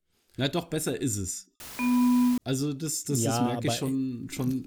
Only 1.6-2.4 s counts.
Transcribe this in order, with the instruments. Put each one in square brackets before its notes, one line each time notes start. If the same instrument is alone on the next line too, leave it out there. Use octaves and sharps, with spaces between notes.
[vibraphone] B3